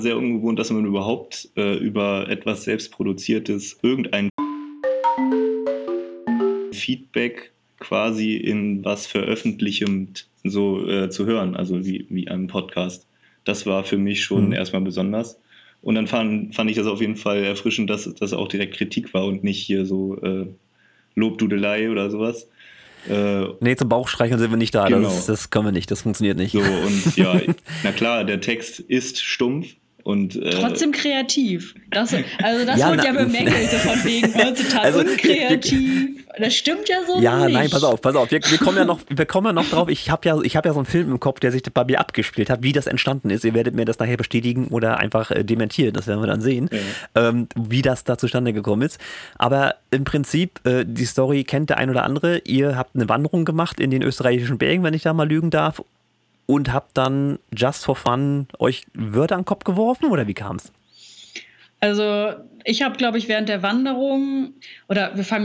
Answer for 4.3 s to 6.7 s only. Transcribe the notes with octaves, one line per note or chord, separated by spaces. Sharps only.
D4
C5
A#5
C4
A4
C#5
F4
A#3
G4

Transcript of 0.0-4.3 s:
sehr ungewohnt, dass man überhaupt äh, über etwas selbstproduziertes irgendein